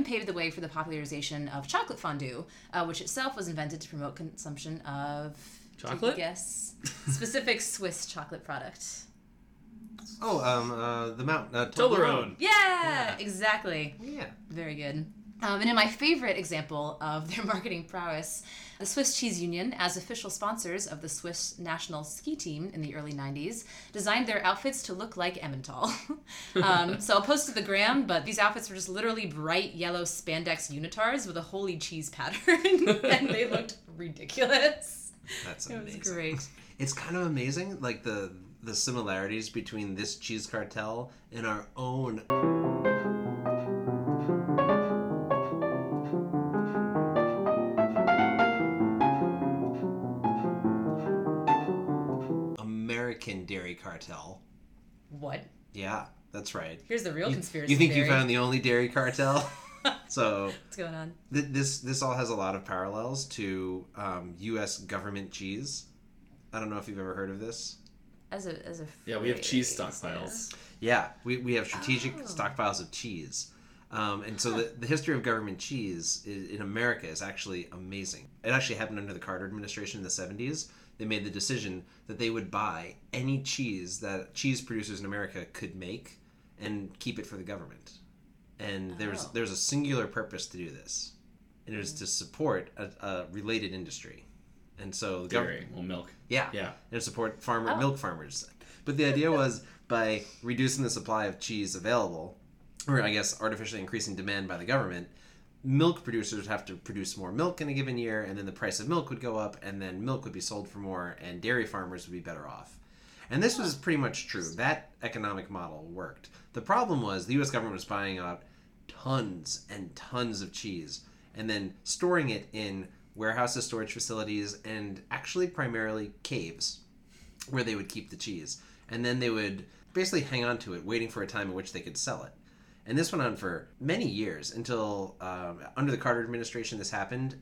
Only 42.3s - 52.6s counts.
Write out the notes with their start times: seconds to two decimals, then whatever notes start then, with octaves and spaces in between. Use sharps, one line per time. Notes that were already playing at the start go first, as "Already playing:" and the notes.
Already playing: C3 C#5
42.43 E3
42.64 C3
42.84 G#3 C5
43.04 G#3
43.25 B2
43.46 B2 D#5
43.66 G3
43.87 B2
44.07 D3
44.28 F3
44.48 D3
44.58 C#5
44.69 G#3 D5
44.90 G#3
45.10 D#3
45.30 C3 C#5
45.52 E3
45.62 D5
45.72 C3
45.92 D3
46.13 F3
46.33 D3
46.53 G#3
46.74 G#3
46.95 D#3
47.15 A#2 D5
47.36 G3
47.46 D#5
47.57 A#2
47.78 A2 E5
47.96 F#3 E5
48.07 F5
48.18 A2 F#5
48.39 A#3 F5
48.59 E3
48.80 A2
49.00 C#3 G#5
49.21 F3
49.41 C#3
49.62 B2
49.82 F#3
50.03 B2
50.24 A2 G#5
50.44 F3
50.64 A2
50.86 D#3
51.06 G3
51.26 D#3
51.47 D3 A5
51.68 F#3
51.88 D3
52.08 C3
52.30 E3